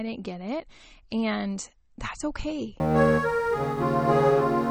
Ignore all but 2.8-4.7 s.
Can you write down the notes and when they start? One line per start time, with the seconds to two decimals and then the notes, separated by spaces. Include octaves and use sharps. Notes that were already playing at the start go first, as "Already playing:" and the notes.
Already playing: D#2 D#3
2.94 C#5
3.24 A#4
3.52 D#2 C#3 G#4
3.80 F4
4.08 G#4
4.37 F4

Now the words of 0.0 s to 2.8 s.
didn't get it. And that's okay.